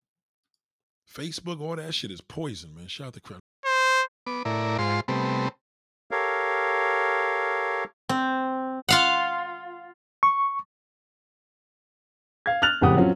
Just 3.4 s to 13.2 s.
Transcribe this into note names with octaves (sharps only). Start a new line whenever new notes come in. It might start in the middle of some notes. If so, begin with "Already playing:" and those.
C5
B3 D6
A2 E4 A#4 D5
G#2 F4 C5 C6
C3 G3 A3 B3 C4
G4 A4 A#4 C#5 F5
C4
F4 F5 F#5
C#6
F5 G#6
F6 F#6 A6 F7
F#1 F2 A2 G4 F#5 D#6
F#3 C4 C#4 F4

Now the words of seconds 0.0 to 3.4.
Facebook, all that shit is poison, man. Shout out to crowd.